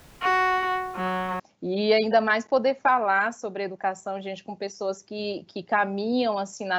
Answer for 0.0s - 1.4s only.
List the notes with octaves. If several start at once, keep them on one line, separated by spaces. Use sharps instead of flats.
F#4
F#3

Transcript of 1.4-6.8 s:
E ainda mais poder falar sobre educação, gente, com pessoas que, que caminham assim na